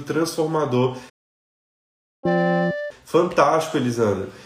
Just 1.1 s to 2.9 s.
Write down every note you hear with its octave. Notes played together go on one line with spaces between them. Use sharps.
F3 C4 D5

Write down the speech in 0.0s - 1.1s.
transformador.